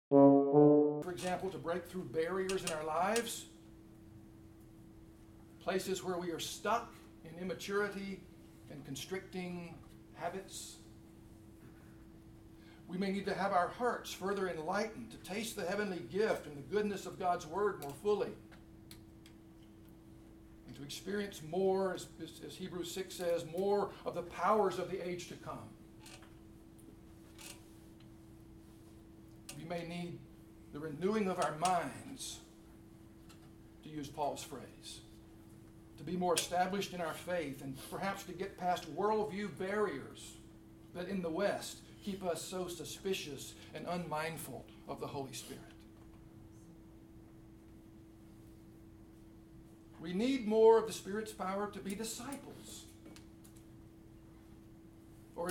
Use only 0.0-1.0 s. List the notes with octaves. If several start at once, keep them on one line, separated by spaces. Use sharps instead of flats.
C#3
D3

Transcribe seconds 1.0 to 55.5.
for example, to break through barriers in our lives, places where we are stuck in immaturity and constricting habits. We may need to have our hearts further enlightened to taste the heavenly gift and the goodness of God's Word more fully. To experience more, as, as Hebrews 6 says, more of the powers of the age to come. We may need the renewing of our minds, to use Paul's phrase to be more established in our faith, and perhaps to get past worldview barriers that in the West keep us so suspicious and unmindful of the Holy Spirit. We need more of the Spirit's power to be disciples. Or,